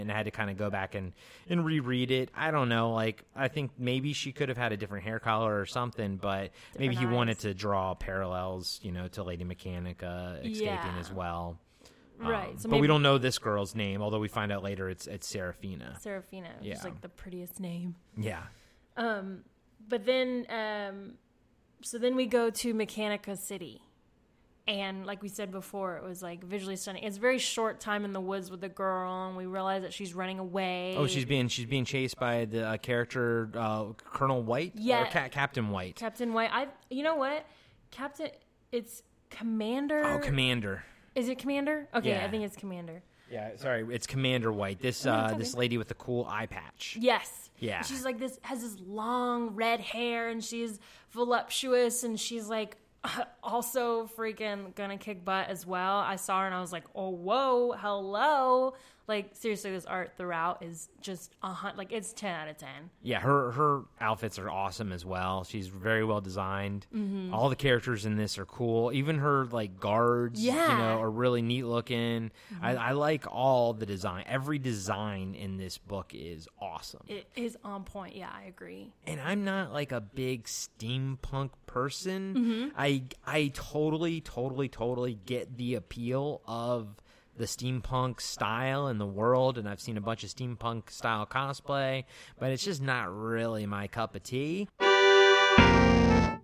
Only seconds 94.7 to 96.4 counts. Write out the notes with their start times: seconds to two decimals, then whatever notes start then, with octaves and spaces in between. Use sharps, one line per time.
94.82 G4 B4 D5
95.58 F1 A#1 A#2 A#3 C4 A#4
96.10 A4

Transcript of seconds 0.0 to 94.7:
And I had to kind of go back and, and reread it. I don't know. Like, I think maybe she could have had a different hair color or something, but maybe he eyes. wanted to draw parallels, you know, to Lady Mechanica escaping Yeah. as well. right. Um, So but we don't know this girl's name, although we find out later it's it's Serafina. Serafina, which Yeah. like the prettiest name. Yeah. But then, um, so then we go to Mechanica City. And like we said before, it was like visually stunning. It's a very short time in the woods with the girl, and we realize that she's running away. Oh, she's being she's being chased by the uh, character uh, Colonel White. Yeah. or Ca- Captain White. Captain White. I, you know what, Captain? It's Commander. oh, Commander. Is it Commander? Okay, Yeah. I think it's Commander. Yeah, sorry, it's Commander White. This uh, this lady with the cool eye patch. Yes. Yeah. And she's like this has this long red hair and she's voluptuous and she's like also freaking gonna kick butt as well. I saw her and I was like, oh whoa, hello. Like seriously, this art throughout is just a hun- like it's ten out of ten. Yeah, her her outfits are awesome as well. She's very well designed. All the characters in this are cool. Even her like guards, you Yeah. know, are really neat looking. I, I like all the design. Every design in this book is awesome. It is on point. Yeah, I agree. and I'm not like a big steampunk person. Mm-hmm. I I totally totally totally get the appeal of the steampunk style in the world and I've seen a bunch of steampunk style cosplay, but it's just not really my cup of tea.